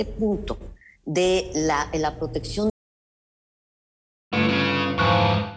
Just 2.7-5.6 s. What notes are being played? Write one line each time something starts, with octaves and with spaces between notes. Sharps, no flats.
G1 A2
C#3
F2 G#2 E3 F3 C#6 F#6